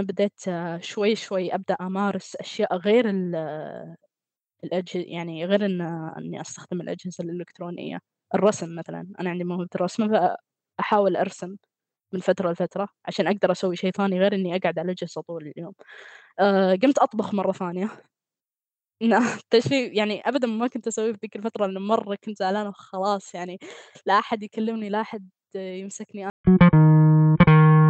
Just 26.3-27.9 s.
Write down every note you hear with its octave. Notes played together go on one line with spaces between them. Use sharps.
F#3
F3
D#3
F3
D#3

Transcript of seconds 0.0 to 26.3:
بديت شوي، شوي أبدأ أمارس أشياء غير ال الأجه يعني غير إن إني أستخدم الأجهزة الإلكترونية، الرسم مثلًا، أنا عندي موهبة الرسم فأحاول أرسم من فترة لفترة عشان أقدر أسوي شي ثاني غير إني أقعد على الأجهزة طول اليوم. قمت أطبخ مرّة ثانية. لا. تشفي يعني ابدا ما كنت اسويه في ذيك الفترة لأنه مرة كنت زعلانة وخلاص يعني لا أحد يكلمني لا أحد يمسكني.